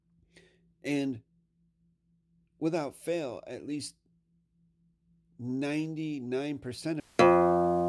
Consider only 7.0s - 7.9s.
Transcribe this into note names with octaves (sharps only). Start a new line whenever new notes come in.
F2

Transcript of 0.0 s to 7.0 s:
And without fail, at least 99%